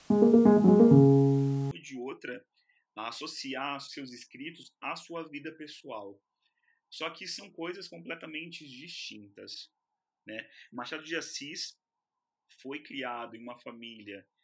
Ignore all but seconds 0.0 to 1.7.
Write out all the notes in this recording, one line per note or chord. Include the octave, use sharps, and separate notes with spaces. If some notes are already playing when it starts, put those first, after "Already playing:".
G#3
A#3
A#3
G#3
G#3
F#3
G#3
A#3
C#3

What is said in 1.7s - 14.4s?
ou de outra, associar seus escritos à sua vida pessoal. Só que são coisas completamente distintas. Né? Machado de Assis foi criado em uma família